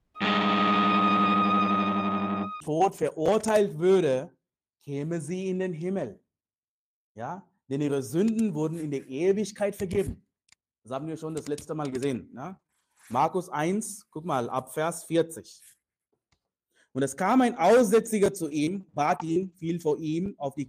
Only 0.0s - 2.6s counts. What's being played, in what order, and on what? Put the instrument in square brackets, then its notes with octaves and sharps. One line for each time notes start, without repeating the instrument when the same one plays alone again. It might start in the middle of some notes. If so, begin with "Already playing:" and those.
[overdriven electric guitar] G2 G#3 [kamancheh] D#6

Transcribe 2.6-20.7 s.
Tod verurteilt würde, käme sie in den Himmel. Ja, denn ihre Sünden wurden in der Ewigkeit vergeben. Das haben wir schon das letzte Mal gesehen. Ja? Markus 1, guck mal, ab Vers 40. Und es kam ein Aussätziger zu ihm, bat ihn, fiel vor ihm auf die